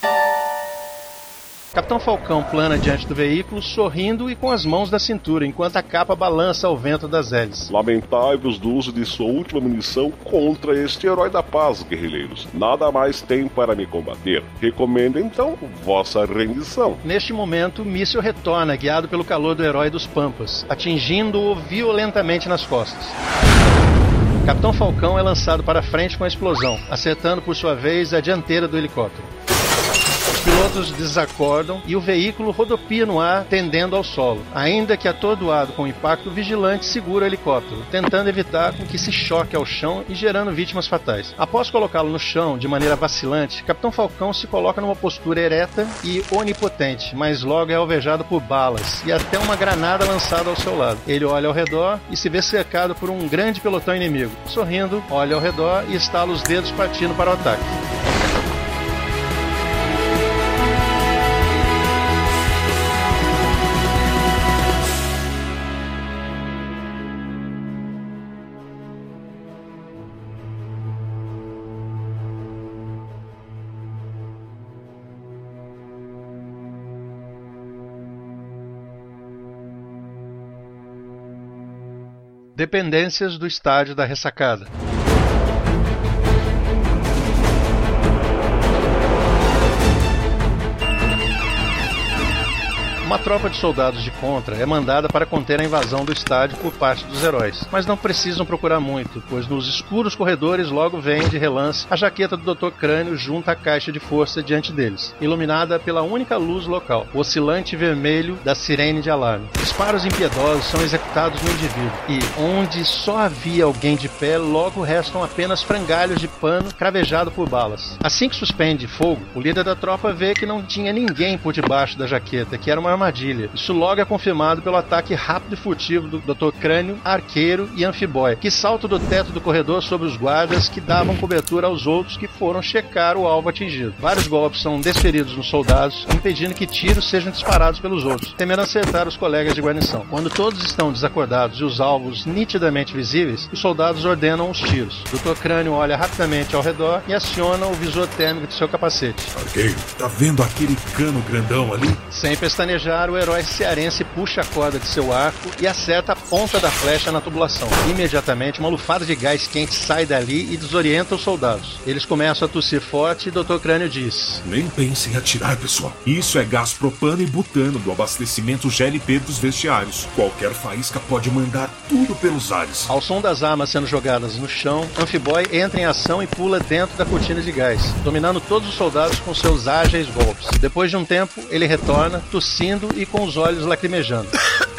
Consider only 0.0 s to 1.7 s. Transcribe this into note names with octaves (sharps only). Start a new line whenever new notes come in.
D5 F#5 A5 A#5